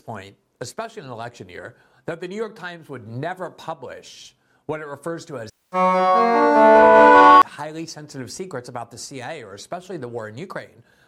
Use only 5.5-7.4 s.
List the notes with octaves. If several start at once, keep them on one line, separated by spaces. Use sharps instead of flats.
F#3
F#4
A#3
D4
A3
B4
D4
F#4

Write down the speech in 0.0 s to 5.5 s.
point, especially in an election year, that the New York Times would never publish what it refers to as